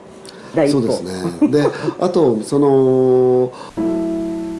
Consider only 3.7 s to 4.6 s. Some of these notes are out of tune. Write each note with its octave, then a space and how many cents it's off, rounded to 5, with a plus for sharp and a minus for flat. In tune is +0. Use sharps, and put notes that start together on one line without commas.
F#3 +0 A3 +0 E4 +0